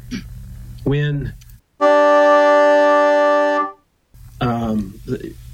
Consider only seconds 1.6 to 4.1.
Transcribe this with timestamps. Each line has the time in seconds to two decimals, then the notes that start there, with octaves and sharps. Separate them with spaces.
1.81 D4 G4 D5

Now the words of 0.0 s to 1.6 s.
when